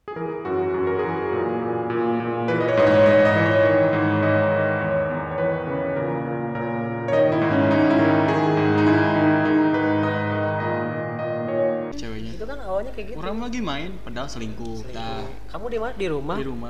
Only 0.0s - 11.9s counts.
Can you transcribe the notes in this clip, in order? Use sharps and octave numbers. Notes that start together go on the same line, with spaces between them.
G#4
E3 A#4
F#2 F#4
F#2 G#4
A#4
E3 G#4
A#2
A#2
A#2
A#2
E3 B4
D#5
C#5
G#2 D#5
C#5
C#5
G#2 D#5
D#5
E3
C#5
D#3 C#5
G#2
G#2 D#5
D#3
E2 C#5
E2
C#5
E3 B4
C#3
A#2 A#4
A#2
A#2 A#4
A#2
C#5
D#3 D#5
E4
G#2
C#4
G#2 D#4
E4
D#3
D#3 G#4
G#2
D#4
G#2 E4
D#3 D#4
D#3 D#4
G#2 B4
G#2 D#5
D#3 D#5
A#2 D#5
A#2
A#2 D#5
A#2 C#5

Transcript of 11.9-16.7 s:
ceweknya. itu kan awalnya kayak gitu. Orang lagi main padahal selingkuh Selingkuh. Nah, kamu di mana di rumah, Di rumah.